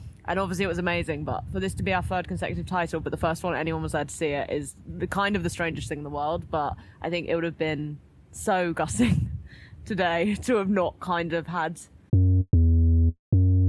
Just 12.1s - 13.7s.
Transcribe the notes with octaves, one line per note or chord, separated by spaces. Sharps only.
F#2
E2
F#2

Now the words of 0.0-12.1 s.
And obviously it was amazing, but for this to be our third consecutive title, but the first one anyone was there to see it is the kind of the strangest thing in the world. But I think it would have been so gutting today to have not kind of had.